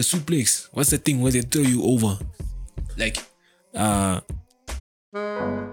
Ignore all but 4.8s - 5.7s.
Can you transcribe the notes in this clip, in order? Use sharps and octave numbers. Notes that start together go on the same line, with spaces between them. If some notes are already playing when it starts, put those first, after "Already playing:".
G#3
G1 B4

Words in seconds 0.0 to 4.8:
the suplex? What's the thing where they throw you over? Like uh